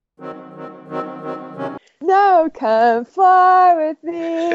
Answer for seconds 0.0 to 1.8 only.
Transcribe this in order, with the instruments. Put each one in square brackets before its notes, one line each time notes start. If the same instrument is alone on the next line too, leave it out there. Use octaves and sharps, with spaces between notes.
[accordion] D#3 F#3 C4
D#3 F#3 C4
D#3 F#3 C4
D#3 F#3 C4
C3 D#3 F#3 C#4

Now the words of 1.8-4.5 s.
No, come fly with me.